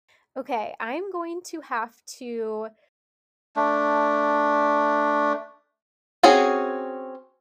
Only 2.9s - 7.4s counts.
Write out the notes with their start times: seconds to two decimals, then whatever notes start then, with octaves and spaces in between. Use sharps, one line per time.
3.56 A3 D4
6.23 C4 C#4 F#4 G#4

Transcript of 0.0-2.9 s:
Okay, I'm going to have to